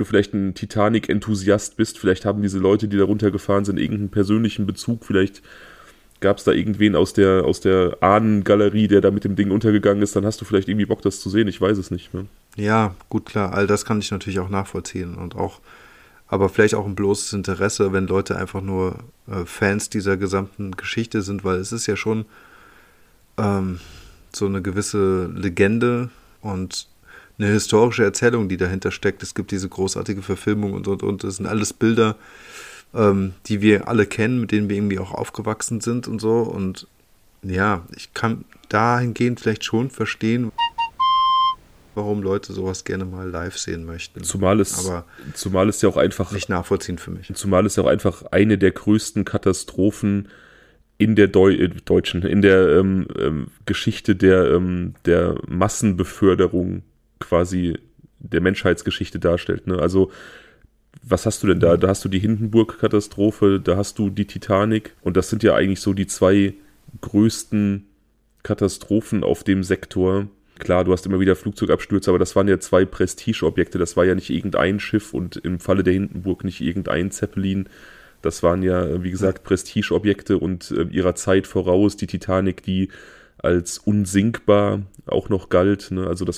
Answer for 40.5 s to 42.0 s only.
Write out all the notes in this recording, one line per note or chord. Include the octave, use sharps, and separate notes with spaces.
A#5
A#5
C6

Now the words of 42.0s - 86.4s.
warum Leute sowas gerne mal live sehen möchten. Zumal es, Aber zumal es ja auch einfach nicht nachvollziehen für mich. Zumal es ja auch einfach eine der größten Katastrophen in der Deu äh, deutschen, in der ähm, ähm, Geschichte der, ähm, der Massenbeförderung quasi der Menschheitsgeschichte darstellt. Ne? Also was hast du denn da? Da hast du die Hindenburg-Katastrophe, da hast du die Titanic und das sind ja eigentlich so die zwei größten Katastrophen auf dem Sektor. Klar, du hast immer wieder Flugzeugabstürze, aber das waren ja zwei Prestigeobjekte. Das war ja nicht irgendein Schiff und im Falle der Hindenburg nicht irgendein Zeppelin, das waren ja, wie gesagt, Prestigeobjekte und äh, ihrer Zeit voraus. Die Titanic, die als unsinkbar auch noch galt. Ne? Also das